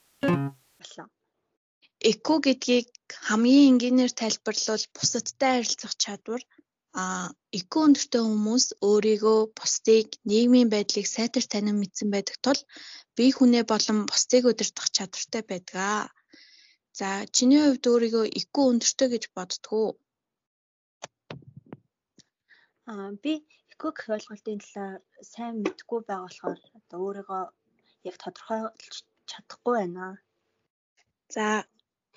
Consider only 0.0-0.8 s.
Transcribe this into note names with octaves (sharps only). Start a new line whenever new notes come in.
C#4
F3
C#3